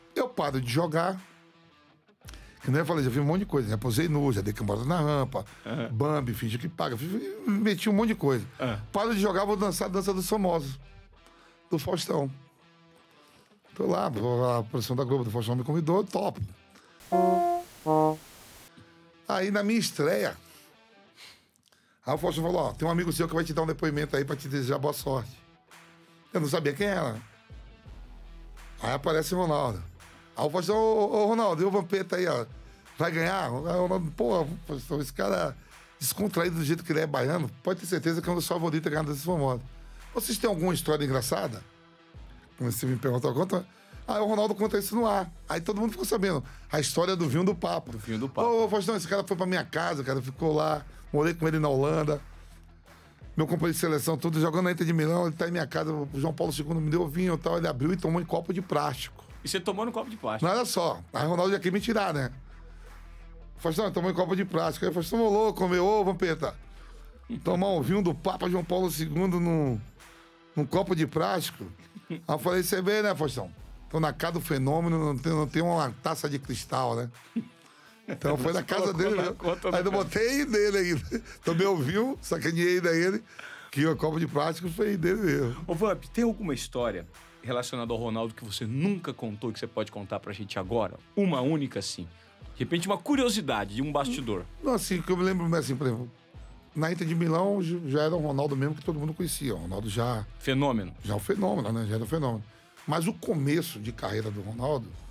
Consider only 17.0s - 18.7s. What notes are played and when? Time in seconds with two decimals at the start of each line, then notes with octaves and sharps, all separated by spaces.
17.12 F#3 F4
17.87 D#3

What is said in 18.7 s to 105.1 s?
Aí na minha estreia, Aí o Faustão falou: Ó, tem um amigo seu que vai te dar um depoimento aí pra te desejar boa sorte. Eu não sabia quem era. Aí aparece o Ronaldo. Aí o Faustão, ô, ô Ronaldo, e o Vampeta aí, ó. Vai ganhar? Aí o Ronaldo, pô, esse cara descontraído do jeito que ele é baiano, pode ter certeza que é um dos favoritos a ganhar desses famosos. Vocês têm alguma história engraçada? Como você me perguntou, conta. Aí o Ronaldo conta isso no ar. Aí todo mundo ficou sabendo. A história do vinho do papo. Do vinho do papo. Ô, Faustão, esse cara foi pra minha casa, cara, ficou lá. Morei com ele na Holanda. Meu companheiro de seleção, tudo jogando na Inter de Milão, ele tá em minha casa. O João Paulo II me deu vinho e tal. Ele abriu e tomou em copo de plástico. E você tomou no copo de plástico? Não, olha só. Aí o Ronaldo já quer me tirar, né? Faustão, tomou em copo de plástico. Aí Faustão, louco, comeu, ô, Vampeta. Tomar um vinho do Papa João Paulo II no, num copo de plástico. Aí eu falei, você vê, né, Faustão? Tô na casa do fenômeno, não tem, não tem uma taça de cristal, né? Então foi na casa dele na mesmo. conta Aí eu do botei nele ainda. Também ouviu, sacaneei ainda ele, que o copo de plástico foi dele mesmo. Ô, Vamp, tem alguma história relacionada ao Ronaldo que você nunca contou e que você pode contar pra gente agora? Uma única, sim. De repente, uma curiosidade de um bastidor. Não, assim, que eu me lembro, assim, por exemplo, na Inter de Milão já era o Ronaldo mesmo que todo mundo conhecia. O Ronaldo já, Fenômeno. já é um fenômeno, né? Já era um fenômeno. Mas o começo de carreira do Ronaldo,